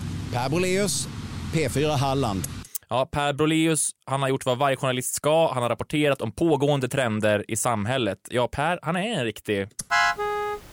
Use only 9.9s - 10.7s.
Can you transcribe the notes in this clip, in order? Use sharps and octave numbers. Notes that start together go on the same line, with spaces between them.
F5 G#5 B5 C6 E6 F#6
G#4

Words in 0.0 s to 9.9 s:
Per Boléus, P4 Halland. Ja, Per Broleus, han har gjort vad varje journalist ska. Han har rapporterat om pågående trender i samhället. Ja, Per, han är en riktig...